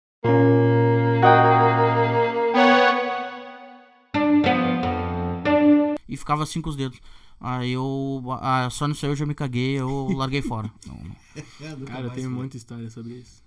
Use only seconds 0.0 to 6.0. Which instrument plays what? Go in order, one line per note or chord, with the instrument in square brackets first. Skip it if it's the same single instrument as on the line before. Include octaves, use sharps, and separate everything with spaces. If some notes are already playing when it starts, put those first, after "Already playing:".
[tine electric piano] A#2 C#4 [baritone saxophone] A#3
[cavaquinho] F#4 D#5 G5
[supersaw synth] B3 C#5 F#5 [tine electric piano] G5
[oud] D4
F3 B3
F2
D4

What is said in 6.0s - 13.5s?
e ficava assim com os dedos. Aí eu. Ah, só nisso aí eu já me caguei, eu larguei fora. Não, não. Cara, eu tenho muita história sobre isso.